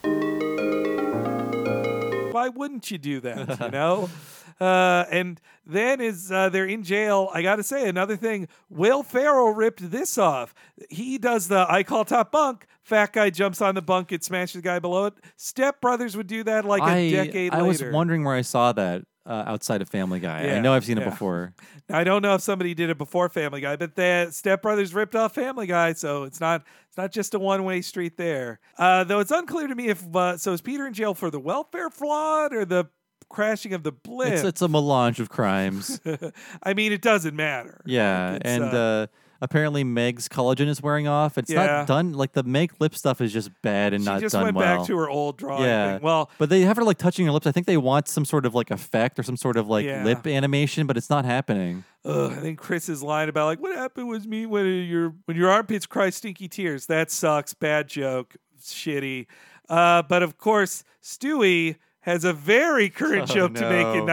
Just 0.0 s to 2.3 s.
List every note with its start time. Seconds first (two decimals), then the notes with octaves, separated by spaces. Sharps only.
0.04 D#3 G#3 D#4 G4
0.22 G#4
0.41 A#4
0.58 D#3 G#3 D#4 C5
0.72 A#4
0.85 G#4
0.98 D4
1.12 A#2 G#3 D4
1.25 C4
1.39 C4
1.53 A#4
1.66 A#2 G#3 D4 C5
1.84 A#4
2.02 A#4
2.12 G4